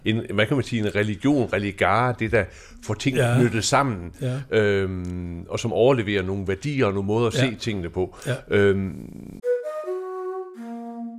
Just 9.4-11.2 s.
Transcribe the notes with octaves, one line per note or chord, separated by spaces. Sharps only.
B4
D#5
F#4
A#3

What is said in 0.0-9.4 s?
en, hvad kan man sige, en religion, religare, det der får ting ja. knyttet sammen, ja. øhm, og som overleverer nogle værdier og nogle måder at ja. se tingene på. Ja. Øhm,